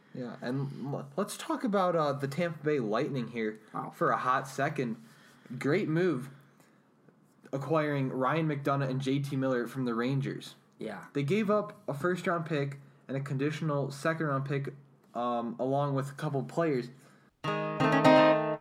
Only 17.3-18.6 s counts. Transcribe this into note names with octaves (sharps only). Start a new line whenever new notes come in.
D#3 G#3
D#3 A3 C4
C#4
C4 D#4
D#3 A3